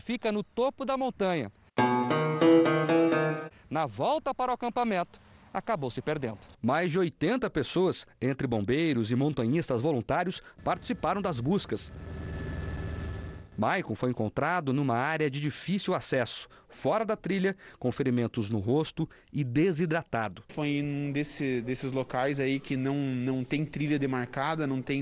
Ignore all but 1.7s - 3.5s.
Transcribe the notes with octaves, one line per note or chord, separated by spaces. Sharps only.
B2
D#3
E3
D#3
E3
D#3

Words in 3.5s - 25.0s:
Na volta para o acampamento, acabou se perdendo. Mais de 80 pessoas, entre bombeiros e montanhistas voluntários, participaram das buscas. Maicon foi encontrado numa área de difícil acesso, fora da trilha, com ferimentos no rosto e desidratado. Foi em um desse, desses locais aí que não, não tem trilha demarcada, não tem